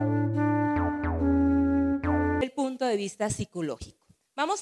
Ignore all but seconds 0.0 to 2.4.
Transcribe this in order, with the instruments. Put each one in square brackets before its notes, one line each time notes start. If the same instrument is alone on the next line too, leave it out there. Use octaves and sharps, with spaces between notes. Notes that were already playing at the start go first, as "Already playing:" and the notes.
Already playing: [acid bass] A2 [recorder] D4
[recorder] D4
[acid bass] F2
E2
[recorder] C#4
[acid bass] F2 [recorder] D4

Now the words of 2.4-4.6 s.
el punto de vista psicológico. Vamos